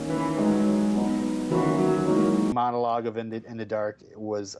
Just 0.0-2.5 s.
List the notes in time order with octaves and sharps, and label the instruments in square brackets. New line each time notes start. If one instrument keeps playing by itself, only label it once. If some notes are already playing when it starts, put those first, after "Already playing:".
Already playing: [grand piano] D#3 A#3 C#4
[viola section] E3
[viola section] F#3 [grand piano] G#3 D#4 G#4
[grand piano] F#3 B3 D#4
[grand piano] D#3 F#3 A#3 C#4 F#4 [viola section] E3
[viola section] F#3
[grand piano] E3 G#3 D#4 F#4 [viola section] A#3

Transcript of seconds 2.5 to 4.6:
monologue of in the, in the dark was